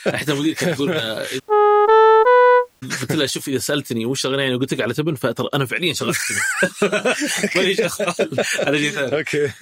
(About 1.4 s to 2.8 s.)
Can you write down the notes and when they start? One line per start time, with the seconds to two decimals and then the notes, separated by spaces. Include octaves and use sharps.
1.51 G#4
1.88 A4
2.25 B4